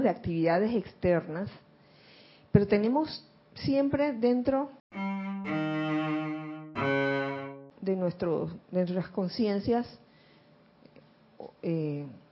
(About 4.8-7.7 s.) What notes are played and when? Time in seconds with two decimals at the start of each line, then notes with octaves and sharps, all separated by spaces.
4.93 G3
5.45 D#3
6.76 C#3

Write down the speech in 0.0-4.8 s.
de actividades externas, pero tenemos siempre dentro